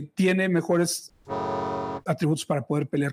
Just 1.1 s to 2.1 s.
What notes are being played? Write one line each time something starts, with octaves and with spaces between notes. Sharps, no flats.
F#2 A2 C#3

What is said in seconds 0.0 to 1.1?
tiene mejores